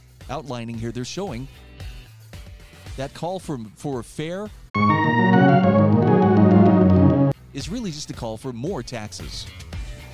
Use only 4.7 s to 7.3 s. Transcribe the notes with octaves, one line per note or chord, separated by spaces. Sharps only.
G#2 C#6
D#3 A#5
A#2
F#3
C#3 F#5
F#3 F5
G#2 C#5
D#3
A#2
F#4
F#3 G#4
G#2 F#4
F#3 D#4
G#2 F4
F#3 D#4
F#2
D#4
C#3
C#3